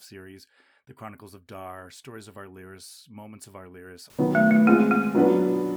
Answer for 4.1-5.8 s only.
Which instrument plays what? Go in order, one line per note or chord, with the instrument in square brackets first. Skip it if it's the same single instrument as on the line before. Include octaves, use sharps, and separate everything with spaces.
[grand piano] D#3 F#3 B3
[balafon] A3
A3
[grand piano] G#3 C4 F4 [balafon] A#3
[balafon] A#3
[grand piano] F#3 B3 D4 F#4 B4